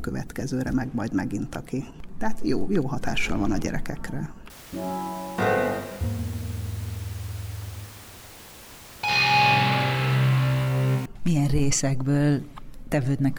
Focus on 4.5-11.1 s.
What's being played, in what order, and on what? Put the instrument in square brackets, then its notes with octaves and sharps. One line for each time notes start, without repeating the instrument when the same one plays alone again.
[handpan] F#3 C#4 E4
[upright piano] G1 [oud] B3 C4 G#4
[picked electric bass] E2 G#2 A#3 B3
[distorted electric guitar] C2 G#5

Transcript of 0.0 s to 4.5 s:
következőre meg majd megint aki. Tehát jó, jó hatással van a gyerekekre.